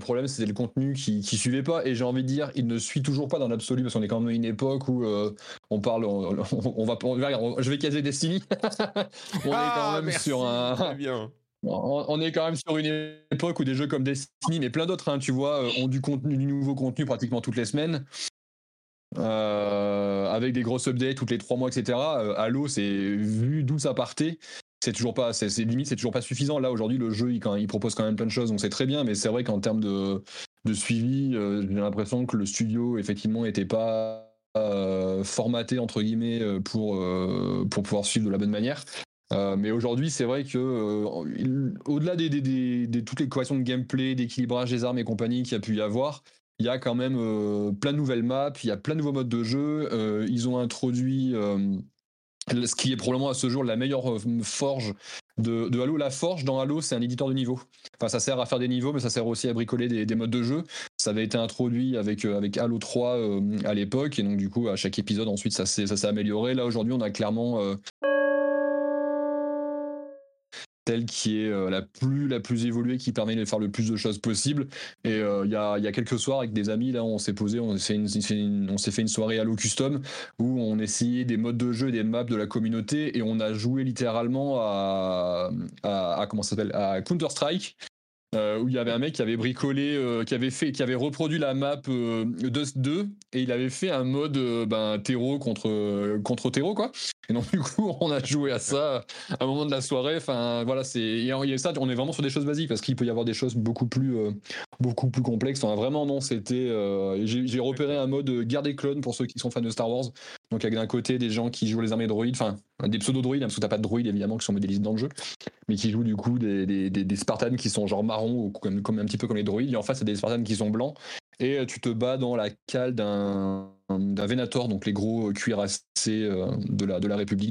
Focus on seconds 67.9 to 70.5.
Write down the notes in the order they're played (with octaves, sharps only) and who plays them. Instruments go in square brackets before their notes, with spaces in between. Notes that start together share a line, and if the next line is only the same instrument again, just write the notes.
[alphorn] D4 [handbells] C#5